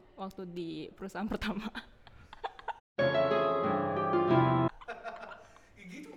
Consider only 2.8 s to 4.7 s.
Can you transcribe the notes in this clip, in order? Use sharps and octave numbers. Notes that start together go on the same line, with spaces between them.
F2 C#3 E3 C#5
E5
G#4
G2 E3
G4
F4
E2 C3 F3 E4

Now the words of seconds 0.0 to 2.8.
waktu di perusahaan pertama.